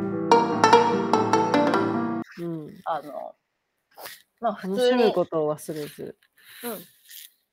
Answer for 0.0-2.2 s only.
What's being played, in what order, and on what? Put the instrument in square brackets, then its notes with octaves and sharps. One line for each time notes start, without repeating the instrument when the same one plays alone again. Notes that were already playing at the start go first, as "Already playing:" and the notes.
Already playing: [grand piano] A2 E3 G3
E3
[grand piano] A#3 [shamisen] A#4
[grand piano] A2
[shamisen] A4
[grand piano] A#3 [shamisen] A#4
[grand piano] G3
[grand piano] A2 [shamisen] A4
[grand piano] E3 [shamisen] A4
[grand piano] A#3 [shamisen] D4
[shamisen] F3
[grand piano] A2 [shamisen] G3
[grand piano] A#3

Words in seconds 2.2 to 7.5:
うん。あのまあ普楽し通に、むことを忘れず。うん、